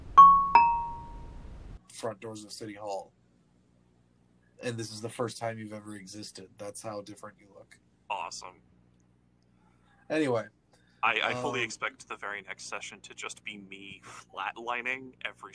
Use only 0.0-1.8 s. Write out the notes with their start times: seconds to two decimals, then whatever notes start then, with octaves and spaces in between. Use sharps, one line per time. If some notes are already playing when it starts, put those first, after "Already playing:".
0.18 C#6
0.55 A#5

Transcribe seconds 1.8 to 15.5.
front doors of City Hall. And this is the first time you've ever existed. That's how different you look. Awesome. Anyway, I, I fully Um, expect the very next session to just be me flatlining every